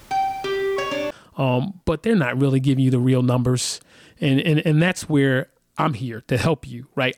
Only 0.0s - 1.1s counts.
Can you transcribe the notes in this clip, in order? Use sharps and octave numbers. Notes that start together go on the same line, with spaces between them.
G5
G4
C#5
D4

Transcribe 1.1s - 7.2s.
um, but they're not really giving you the real numbers and, and and that's where I'm here to help you, right?